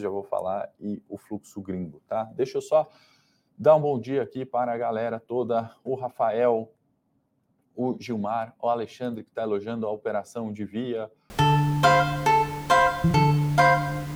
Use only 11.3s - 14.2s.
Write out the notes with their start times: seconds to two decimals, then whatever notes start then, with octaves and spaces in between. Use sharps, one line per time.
11.39 D3 A4
11.83 C5 F5 B5
12.26 A4
12.70 C5 F5 B5
13.04 E3
13.14 D3 A4
13.58 C5 F5 B5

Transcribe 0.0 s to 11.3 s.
Já vou falar e o fluxo gringo, tá? Deixa eu só dar um bom dia aqui para a galera toda. O Rafael, o Gilmar, o Alexandre que está elogiando a operação de via,